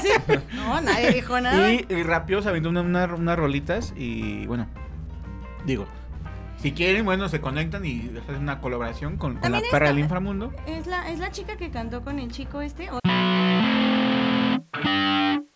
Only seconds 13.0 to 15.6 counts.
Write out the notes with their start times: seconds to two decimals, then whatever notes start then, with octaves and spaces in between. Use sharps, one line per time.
13.05 F#3 B4
13.61 A3 C4
14.85 D4 G5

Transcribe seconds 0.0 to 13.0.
sí, sí. No, nadie dijo nada. Y, y rápido se aventó una- una- unas rolitas y bueno, digo, si quieren, bueno, se conectan y hacen una colaboración con, con la perra del inframundo. ¿Es la, ¿Es la chica que cantó con el chico este? ¿O